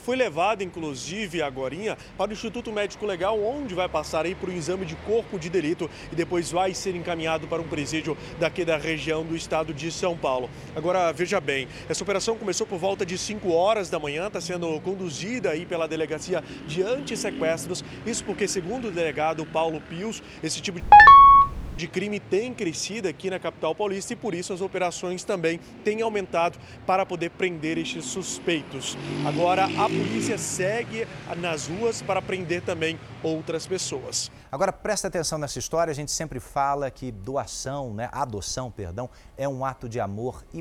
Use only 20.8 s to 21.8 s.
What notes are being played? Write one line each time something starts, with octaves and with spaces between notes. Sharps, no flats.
G#5
A6
C#6